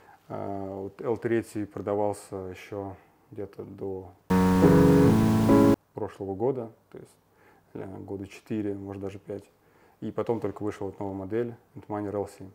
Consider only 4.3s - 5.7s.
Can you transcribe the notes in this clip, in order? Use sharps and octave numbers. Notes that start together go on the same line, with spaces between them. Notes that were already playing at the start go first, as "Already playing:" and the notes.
Already playing: F#2
C#3 E3
A2
G#3 C#4 E4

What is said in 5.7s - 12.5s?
прошлого года, то есть э, года 4, может даже 5. И потом только вышла вот новая модель Antminer L7.